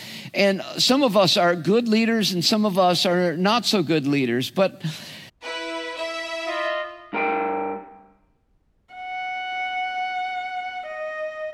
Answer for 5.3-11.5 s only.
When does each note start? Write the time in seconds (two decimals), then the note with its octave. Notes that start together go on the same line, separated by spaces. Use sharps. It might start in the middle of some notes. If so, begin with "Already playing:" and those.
5.42 E4 B4
5.97 E4 E5
6.46 F4 D#5
7.13 G2 A#4 G5
8.95 F#5
10.87 D#5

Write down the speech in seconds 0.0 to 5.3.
And some of us are good leaders and some of us are not so good leaders. But